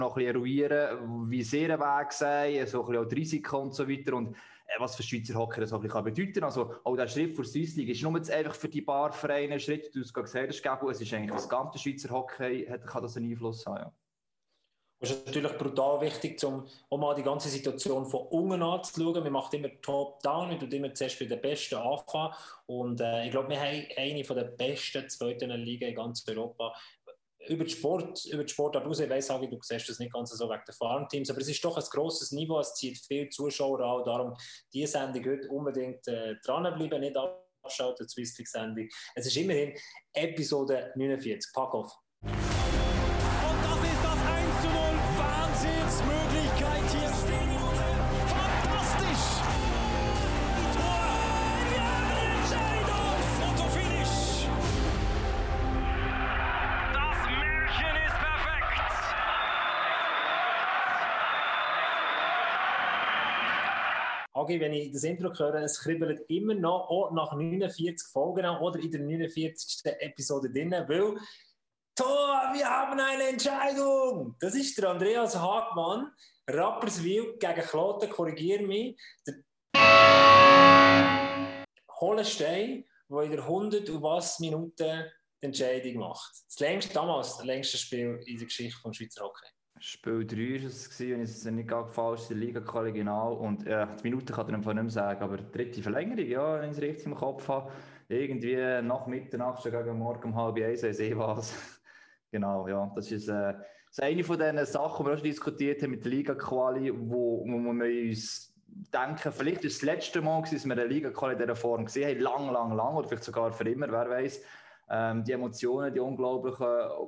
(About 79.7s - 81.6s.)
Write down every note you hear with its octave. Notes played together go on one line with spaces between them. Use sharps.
C#4 E5